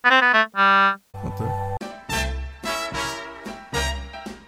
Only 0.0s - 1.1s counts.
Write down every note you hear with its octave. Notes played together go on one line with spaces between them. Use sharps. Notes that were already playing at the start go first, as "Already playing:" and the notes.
B3
C4
B3
A3
G3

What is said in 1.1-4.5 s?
Вот так.